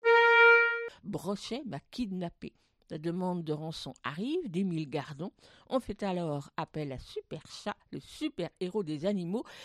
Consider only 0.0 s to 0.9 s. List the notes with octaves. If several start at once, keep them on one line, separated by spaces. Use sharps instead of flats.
A#4